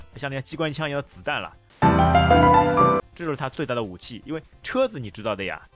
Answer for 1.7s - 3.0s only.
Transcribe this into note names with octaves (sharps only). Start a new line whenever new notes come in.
E2 C3 E3 G3 A5
G5
F5
G2 E3 B3 F5
B5
A5
C3 G3 B3 D6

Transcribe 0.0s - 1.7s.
像那个机关枪一样的子弹了。